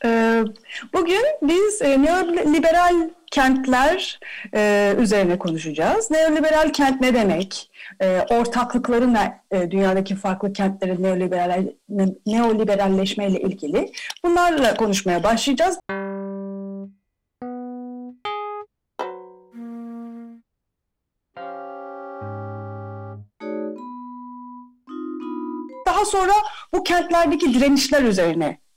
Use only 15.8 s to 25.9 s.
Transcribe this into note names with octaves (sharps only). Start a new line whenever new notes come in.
G3
B3
G#4
F#3 B4 C5
A#3
C#4 G4 C5 F5
G#2
A3 D#4 F#4 G#4 C#5 D5
B3 B5
C4 D#4 F4
B3 D4 D#4 F4 B5
C5 B5